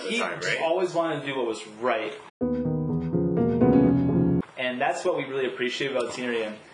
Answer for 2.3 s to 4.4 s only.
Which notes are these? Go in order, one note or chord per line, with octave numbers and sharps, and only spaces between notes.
D#2 B3
D#3
E2
C#3 F3
E1 A#3
D2 C#3 F3 B3
C#4
F1
D#2 C#3 F3